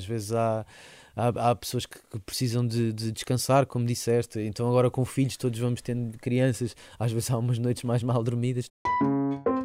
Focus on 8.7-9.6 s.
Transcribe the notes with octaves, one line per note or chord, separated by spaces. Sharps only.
B5
C#3
C4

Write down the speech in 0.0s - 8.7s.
Às vezes há, há, há pessoas que, que precisam de, de descansar, como disseste. Então, agora com filhos, todos vamos tendo crianças. Às vezes há umas noites mais mal dormidas.